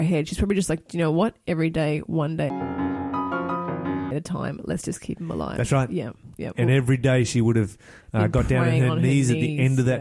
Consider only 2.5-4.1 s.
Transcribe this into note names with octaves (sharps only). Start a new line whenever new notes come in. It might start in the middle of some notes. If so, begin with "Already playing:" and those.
Already playing: C#3 F#3 F5 G#5
F1
F#2
F#2
F#2 B5 D#6
F3 C#6 F6
F3 B5 D#6
G#1
F#2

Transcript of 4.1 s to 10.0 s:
at a time, let's just keep him alive. That's right. Yeah, yeah. And Well, every day she would have uh, got down on her on her knees at the end of that